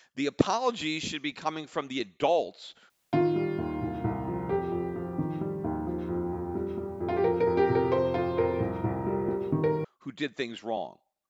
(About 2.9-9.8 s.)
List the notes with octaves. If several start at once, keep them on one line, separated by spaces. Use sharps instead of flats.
D#3 F4
G3
D#2
C2
C2
F3
F2 G4
F2
F3
D#3
G3
D#2
F3
F2
F2
G3
G3
F2
F4
G4
F3 A#4
A#4
F2
G4
C3
A#4
F2 C5
F2 F4
F2 A#4
C2
C2
G3
G3
D#3
A#4